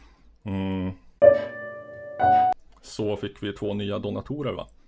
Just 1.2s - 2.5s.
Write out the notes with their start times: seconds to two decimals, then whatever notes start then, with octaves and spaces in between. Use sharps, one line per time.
1.22 D5
2.19 F#5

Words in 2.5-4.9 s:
så fick vi två nya donatorer va?